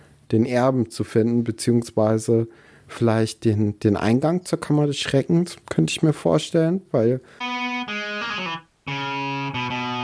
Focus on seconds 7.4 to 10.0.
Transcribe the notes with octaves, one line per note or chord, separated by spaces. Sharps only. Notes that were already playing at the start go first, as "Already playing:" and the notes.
Already playing: B3
G#3
A#3
G#3
F#3
E3
C#3
B2
B2